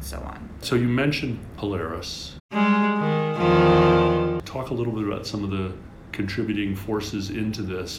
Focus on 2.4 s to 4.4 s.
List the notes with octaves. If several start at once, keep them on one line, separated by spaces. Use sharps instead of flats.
G3 G#3
D#3
E2 D#3 F3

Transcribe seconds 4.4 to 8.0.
Talk a little bit about some of the contributing forces into this?